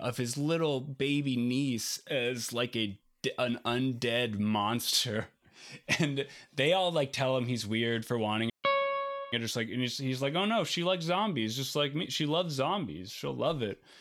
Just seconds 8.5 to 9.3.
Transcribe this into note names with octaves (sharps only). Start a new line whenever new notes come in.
C#5